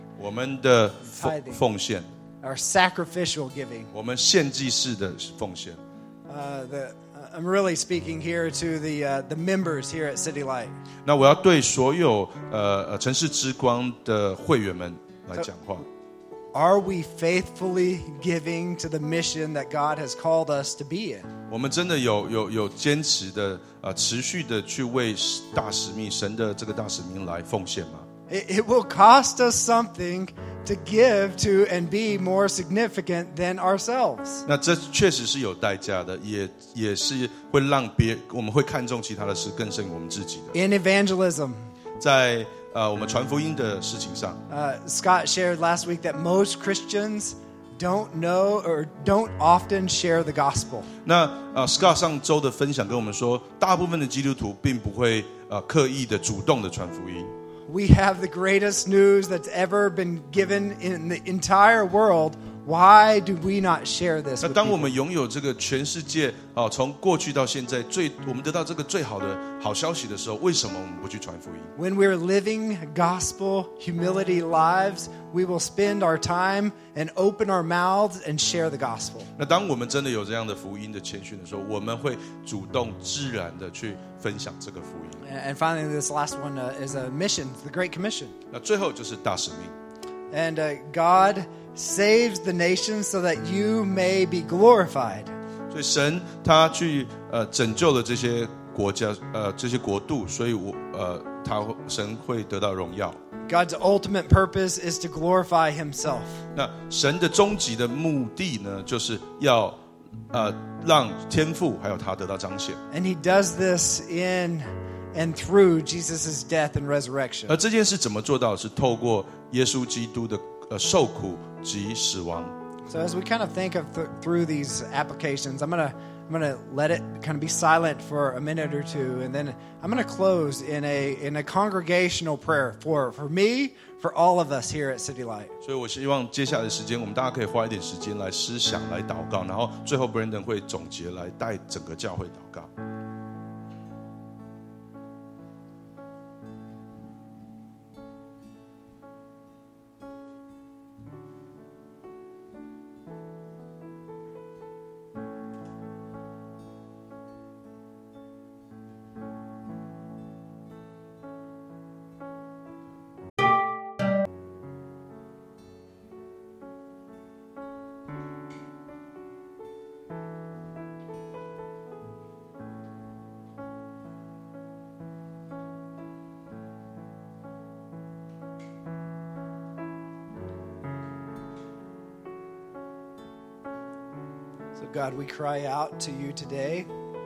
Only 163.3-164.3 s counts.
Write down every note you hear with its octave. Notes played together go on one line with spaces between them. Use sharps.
G4
G3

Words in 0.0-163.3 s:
我们的奉奉献，our sacrificial giving. 我们献祭式的奉献。Uh, the, uh, I'm really speaking here to the uh, the members here at City Light. 那我要对所有呃呃城市之光的会员们来讲话。Are we faithfully giving to the mission that God has called us to be in? 我们真的有有有坚持的呃持续的去为大使命神的这个大使命来奉献吗？It, it will cost us something to give to and be more significant than ourselves. 那这确实是有代价的，也也是会让别我们会看重其他的事更胜于我们自己的。In evangelism, 在 呃我们传福音的事情上， uh, Scott shared last week that most Christians don't know or don't often share the gospel. 那呃 Scott 上周的分享跟我们说，大部分的基督徒并不会呃刻意的主动的传福音。We have the greatest news that's ever been given in the entire world. Why do we not share this? 那 with 当我 people? 们拥有这个全世界啊，从过去到现在最我们得到这个最好的好消息的时候，为什么我们不去传福音？When we're living gospel humility lives, we will spend our time and open our mouths and share the gospel. 那当我们真的有这样的福音的谦逊的时候，我们会主动自然的去分享这个福音。And finally, this last one uh, is a mission, the Great Commission. 那最后就是大使命。And uh, God saves the nations so that you may be glorified. 所以神他去呃拯救了这些国家呃这些国度，所以我呃他神会得到荣耀。God's ultimate purpose is to glorify Himself. 那神的终极的目的呢，就是要呃让天父还有他得到彰显。And He does this in and through Jesus' death and resurrection. 而这件事怎么做到？是透过耶稣基督的呃受苦 及死亡。So as we kind of think of th- through these applications, I'm gonna I'm gonna let it kind of be silent for a minute or two, and then I'm gonna close in a in a congregational prayer for for me, for all of us here at City Light. 所以我希望接下来的时间，我们大家可以花一点时间来思想、来祷告，然后最后 Brandon 会总结来带整个教会祷告。